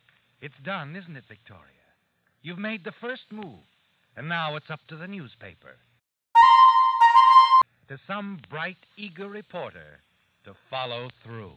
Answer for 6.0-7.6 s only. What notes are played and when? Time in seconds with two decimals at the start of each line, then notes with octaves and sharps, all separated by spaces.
6.35 A#5
6.42 C6
7.00 A#5
7.14 C6
7.28 C6